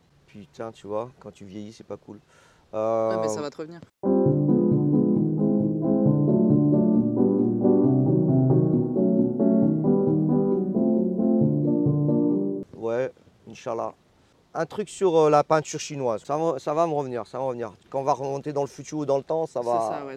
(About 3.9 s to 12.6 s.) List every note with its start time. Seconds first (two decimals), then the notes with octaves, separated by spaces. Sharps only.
4.03 G3 C4 F4
4.25 D3
4.48 F3 G#3 B3
4.71 D3
4.93 F3 G#3 B3
5.16 D#3
5.38 G#3 C4 E4
5.60 D#3
5.82 G#3 C4 E4
6.05 D3
6.27 F#3 A3 D4 F4
6.50 D3
6.72 F#3 A3 D4 F4
6.94 A#2
7.16 G3 B3 D4 F#4
7.39 A#2
7.61 G3 B3 D4 F#4
7.83 C3
8.06 D#3 F#3
8.28 C3
8.50 D#3 F#3
8.73 B2
8.96 F#3 A3 C#4
9.18 B2
9.39 F#3 A3 C#4
9.62 D#3
9.84 G3 B3
10.07 D#3
10.29 G3 B3
10.51 F#3
10.74 A3 C4 F4
10.96 F#3
11.18 A3 C4 F4
11.41 D3
11.63 F3 A#3 D4
11.86 D3
12.08 F3 A#3 D4
12.30 G3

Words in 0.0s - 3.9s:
putain, tu vois, quand tu vieillis, c'est pas cool. Ouais, mais ça va te revenir.